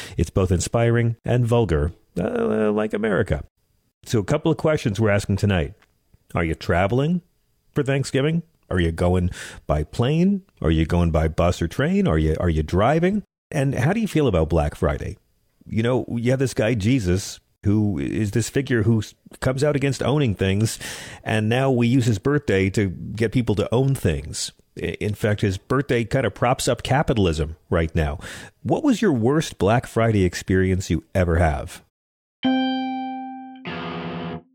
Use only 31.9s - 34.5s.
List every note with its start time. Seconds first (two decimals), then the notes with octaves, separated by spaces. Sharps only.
32.45 C4 G5
33.67 E2 F3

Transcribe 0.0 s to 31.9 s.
It's both inspiring and vulgar, uh, like America. So, a couple of questions we're asking tonight Are you traveling for Thanksgiving? Are you going by plane? Are you going by bus or train? Are you, are you driving? And how do you feel about Black Friday? You know, you have this guy, Jesus, who is this figure who comes out against owning things, and now we use his birthday to get people to own things. In fact, his birthday kind of props up capitalism right now. What was your worst Black Friday experience you ever have?